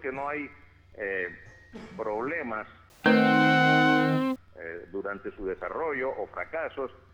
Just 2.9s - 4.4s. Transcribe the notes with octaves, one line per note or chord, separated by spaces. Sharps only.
D#3 A3 C4 B4 F#5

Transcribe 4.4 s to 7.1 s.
eh, durante su desarrollo o fracasos,